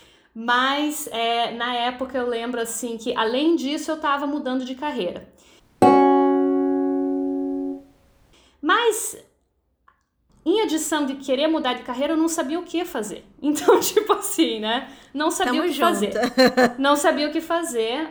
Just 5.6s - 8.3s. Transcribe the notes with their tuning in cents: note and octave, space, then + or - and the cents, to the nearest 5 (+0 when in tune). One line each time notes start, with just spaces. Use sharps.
C#4 +0 F#4 +0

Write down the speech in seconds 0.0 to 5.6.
Mas é, na época eu lembro assim que além disso eu estava mudando de carreira.